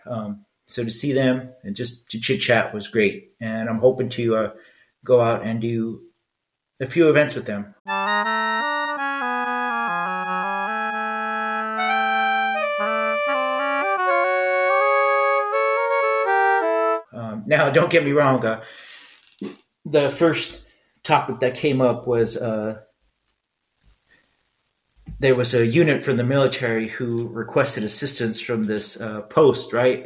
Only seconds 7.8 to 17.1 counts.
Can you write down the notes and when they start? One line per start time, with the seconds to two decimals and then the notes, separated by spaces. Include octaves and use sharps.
7.88 G3 A5
8.07 G#3 A#5
8.25 A3 A#5
8.61 D4
8.86 D4
8.97 C#4 G#5
9.21 B3
9.45 B3
9.70 A#3
9.88 F3
10.06 F#3
10.25 F#3
10.43 G3
10.67 A3
10.91 A3
11.78 F#5
11.89 G5
12.55 D#5
12.62 D5
12.79 G#3
12.86 A3
13.28 C#4
13.34 C4
13.59 C#4
13.83 G4
13.97 F#4
14.07 F4 C#5
14.24 F#4
14.70 G4
14.80 G#4
15.53 A4 C#5
15.77 A#4
15.90 C#5
16.02 A4
16.26 G4 A#4
16.62 E4 A4